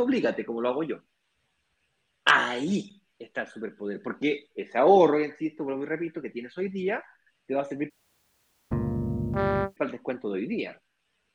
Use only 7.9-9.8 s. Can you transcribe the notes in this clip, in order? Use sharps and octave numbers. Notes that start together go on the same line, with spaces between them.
G1 C#2 A#2
G3